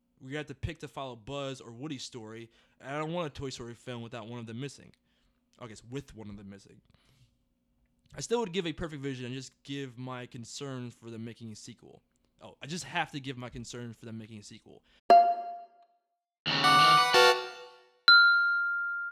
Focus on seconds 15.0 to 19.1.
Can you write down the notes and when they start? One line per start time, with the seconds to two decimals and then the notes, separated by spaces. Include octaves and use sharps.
15.10 F5
16.47 D#2 C#3
16.64 F#5 D6
16.80 D#3 E3
16.98 B4
17.14 F#4 B4 F5 G5 A5
18.08 F6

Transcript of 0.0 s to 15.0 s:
you have to pick to follow Buzz or Woody's story. And I don't want a Toy Story film without one of them missing. I guess with one of them missing. I still would give a perfect vision and just give my concerns for them making a sequel. Oh, I just have to give my concerns for them making a sequel.